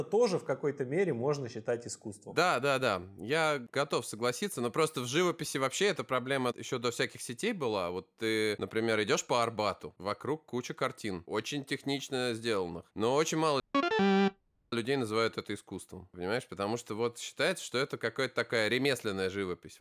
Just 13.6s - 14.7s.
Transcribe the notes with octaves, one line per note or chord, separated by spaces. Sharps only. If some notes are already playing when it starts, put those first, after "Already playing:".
C#4
F4
A4
G3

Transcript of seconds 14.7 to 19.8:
людей называют это искусством, понимаешь? Потому что вот считается, что это какая-то такая ремесленная живопись.